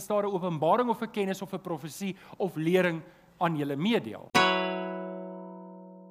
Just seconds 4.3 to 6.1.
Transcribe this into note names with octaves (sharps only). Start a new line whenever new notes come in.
F#3 E4 B4 C#5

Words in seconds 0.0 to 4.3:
as daar 'n openbaring of 'n kennis of 'n profesie of lering aan julle meedeel.